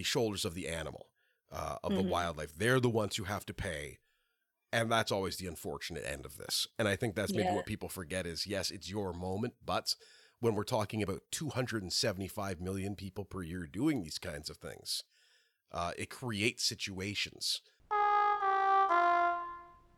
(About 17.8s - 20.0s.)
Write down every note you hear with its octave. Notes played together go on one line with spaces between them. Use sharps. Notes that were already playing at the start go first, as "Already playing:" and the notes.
G#4
G4
F4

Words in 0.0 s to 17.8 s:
shoulders of the animal, uh, of mm-hmm. the wildlife. They're the ones who have to pay, and that's always the unfortunate end of this. And I think that's maybe yeah. what people forget is yes, it's your moment, but when we're talking about 275 million people per year doing these kinds of things, uh, it creates situations